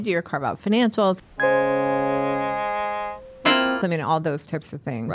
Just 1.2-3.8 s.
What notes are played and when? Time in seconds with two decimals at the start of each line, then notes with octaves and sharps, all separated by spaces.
1.40 C#3 G#3 C5 G#6
3.45 A#3 C4 E4 F4